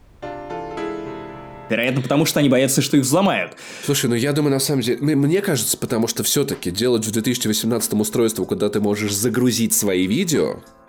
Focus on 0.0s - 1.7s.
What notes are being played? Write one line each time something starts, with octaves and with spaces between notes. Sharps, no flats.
C3 D4 F4
E3 F4 A4
A4
G#3 E4 G#4
C3
C3